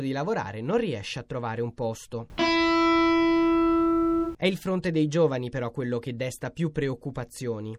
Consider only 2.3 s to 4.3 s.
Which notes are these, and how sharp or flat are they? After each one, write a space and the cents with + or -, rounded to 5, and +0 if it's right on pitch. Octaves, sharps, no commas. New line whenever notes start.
E4 +15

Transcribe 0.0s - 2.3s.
di lavorare non riesce a trovare un posto.